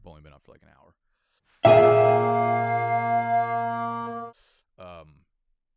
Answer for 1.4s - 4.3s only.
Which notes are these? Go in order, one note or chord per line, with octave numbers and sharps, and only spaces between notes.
A#2 A#3 G#4 E5 F5 G5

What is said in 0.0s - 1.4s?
I've only been up for like an hour.